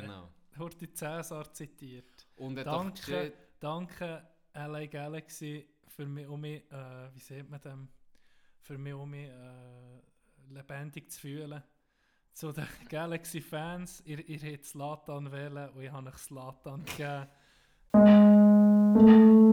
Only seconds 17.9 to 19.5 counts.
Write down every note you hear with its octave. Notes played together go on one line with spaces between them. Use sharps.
G#3
A3